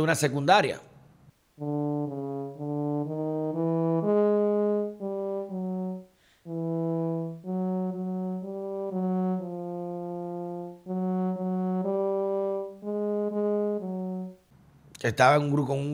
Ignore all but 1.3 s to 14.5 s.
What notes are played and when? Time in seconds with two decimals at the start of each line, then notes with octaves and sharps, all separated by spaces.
1.59 D3
2.07 C#3
2.57 D3
3.06 D#3
3.54 E3
4.03 G#3
5.01 G3
5.50 F#3
6.47 E3
7.45 F#3
7.94 F#3
8.43 G3
8.92 F#3
9.41 F3
10.87 F#3
11.36 F#3
11.85 G3
12.83 G#3
13.32 G#3
13.81 F#3